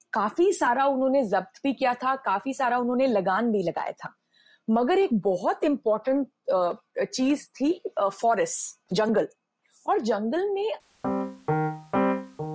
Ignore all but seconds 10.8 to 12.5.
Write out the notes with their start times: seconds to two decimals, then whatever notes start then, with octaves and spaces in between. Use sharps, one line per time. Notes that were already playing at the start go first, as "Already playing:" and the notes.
11.04 G3 C4
11.48 D#3
11.93 G3 C4
12.39 D#3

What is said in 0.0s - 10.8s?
काफ़ी सारा उन्होंने जब्त भी किया था, काफ़ी सारा उन्होंने लगान भी लगाया था। मगर एक बहुत इंपॉर्टेंट चीज़ थी फॉरेस्ट जंगल। और जंगल में